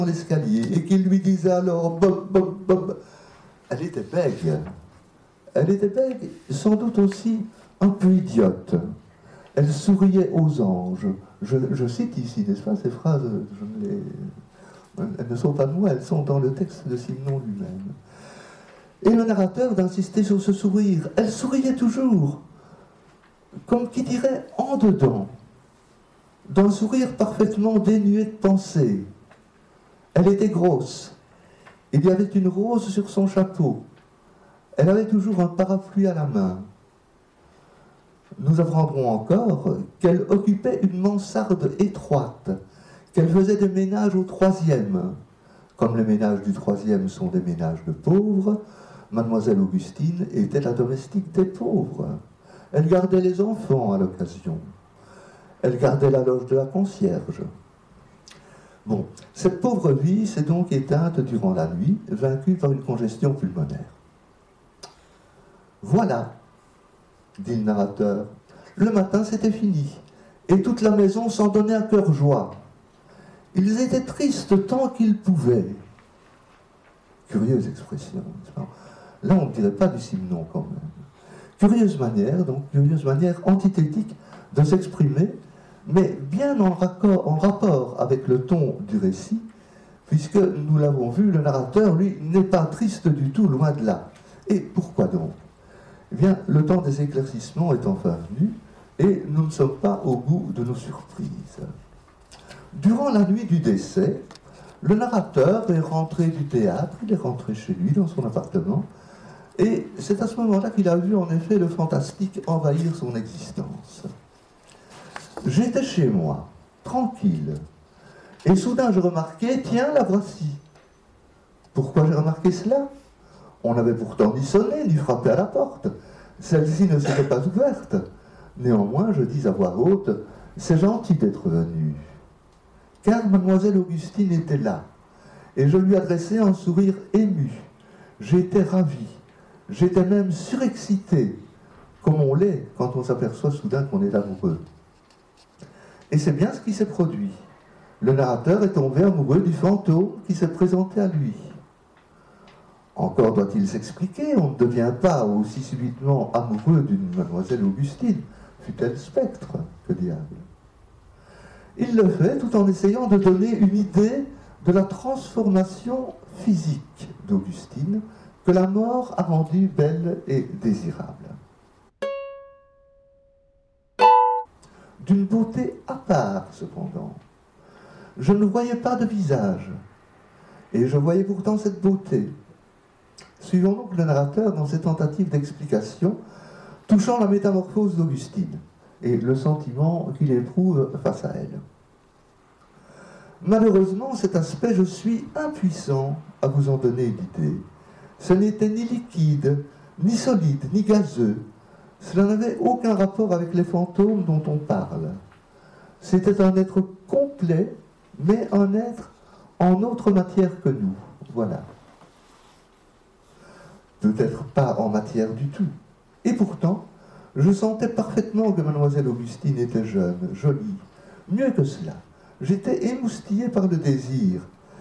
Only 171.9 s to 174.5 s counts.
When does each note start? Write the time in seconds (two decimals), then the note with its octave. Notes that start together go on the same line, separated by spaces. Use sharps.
172.02 C#5
173.99 B4 A5 B5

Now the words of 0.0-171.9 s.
l'escalier et qu'il lui disait alors Bob, Bob, Bob. Elle était bègue. Elle était bègue, sans doute aussi un peu idiote. Elle souriait aux anges. Je, cite ici, n'est-ce pas, ces phrases, elles ne sont pas moi, elles sont dans le texte de Simon lui-même. Et le narrateur d'insister sur ce sourire. Elle souriait toujours, comme qui dirait en dedans d'un sourire parfaitement dénué de pensée. Elle était grosse. Il y avait une rose sur son chapeau. Elle avait toujours un parapluie à la main. Nous apprendrons encore qu'elle occupait une mansarde étroite, qu'elle faisait des ménages au troisième. Comme les ménages du troisième sont des ménages de pauvres, mademoiselle Augustine était la domestique des pauvres. Elle gardait les enfants à l'occasion. Elle gardait la loge de la concierge. Bon, cette pauvre vie s'est donc éteinte durant la nuit, vaincue par une congestion pulmonaire. Voilà, dit le narrateur. Le matin, c'était fini, et toute la maison s'en donnait à cœur joie. Ils étaient tristes tant qu'ils pouvaient. Curieuse expression, Là, on ne dirait pas du Simon quand même. Curieuse manière, donc curieuse manière antithétique de s'exprimer mais bien en, en rapport avec le ton du récit, puisque nous l'avons vu, le narrateur, lui, n'est pas triste du tout, loin de là. Et pourquoi donc? Eh bien, le temps des éclaircissements est enfin venu, et nous ne sommes pas au bout de nos surprises. Durant la nuit du décès, le narrateur est rentré du théâtre, il est rentré chez lui, dans son appartement, et c'est à ce moment-là qu'il a vu en effet le fantastique envahir son existence. J'étais chez moi, tranquille. Et soudain, je remarquais, tiens, la voici. Pourquoi j'ai remarqué cela? On n'avait pourtant ni sonné, ni frappé à la porte. Celle-ci ne s'était pas ouverte. Néanmoins, je dis à voix haute, c'est gentil d'être venu. Car mademoiselle Augustine était là. Et je lui adressai un sourire ému. J'étais ravi. J'étais même surexcité, comme on l'est quand on s'aperçoit soudain qu'on est amoureux. Et c'est bien ce qui s'est produit. Le narrateur est tombé amoureux du fantôme qui s'est présenté à lui. Encore doit-il s'expliquer, on ne devient pas aussi subitement amoureux d'une mademoiselle Augustine, fut-elle spectre, que diable? Il le fait tout en essayant de donner une idée de la transformation physique d'Augustine que la mort a rendue belle et désirable.